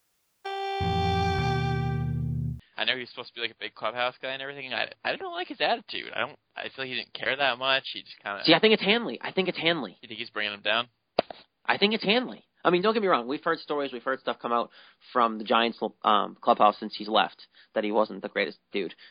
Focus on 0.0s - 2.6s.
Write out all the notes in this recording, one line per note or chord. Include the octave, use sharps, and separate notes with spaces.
G4
F2 A2 E3
D#2 B2